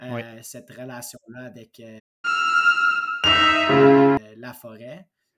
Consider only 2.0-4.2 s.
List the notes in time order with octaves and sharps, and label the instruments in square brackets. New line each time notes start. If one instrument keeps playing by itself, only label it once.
[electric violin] E6 F6
[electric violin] D#4 E5 [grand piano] F7
[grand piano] C#3 [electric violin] E4 F4